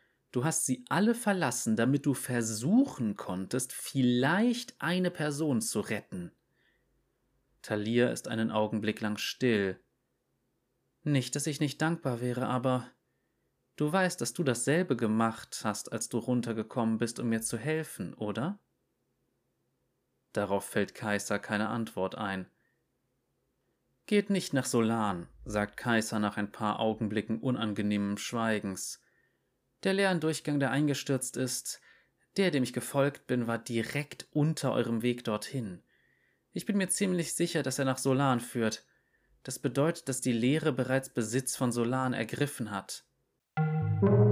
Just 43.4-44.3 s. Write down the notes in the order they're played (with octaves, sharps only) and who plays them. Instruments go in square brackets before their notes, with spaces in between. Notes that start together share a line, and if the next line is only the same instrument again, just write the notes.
[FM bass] D#3
G#2
[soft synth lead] G3
[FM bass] A#2 [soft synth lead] G#3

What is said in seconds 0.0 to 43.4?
Du hast sie alle verlassen, damit du versuchen konntest, vielleicht eine Person zu retten. Thalia ist einen Augenblick lang still. Nicht, dass ich nicht dankbar wäre, aber du weißt, dass du dasselbe gemacht hast, als du runtergekommen bist, um mir zu helfen, oder? Darauf fällt Kaiser keine Antwort ein. Geht nicht nach Solan, sagt Kaiser nach ein paar Augenblicken unangenehmem Schweigens. Der leeren Durchgang, der eingestürzt ist, der, dem ich gefolgt bin, war direkt unter eurem Weg dorthin. Ich bin mir ziemlich sicher, dass er nach Solan führt. Das bedeutet, dass die Lehre bereits Besitz von Solan ergriffen hat.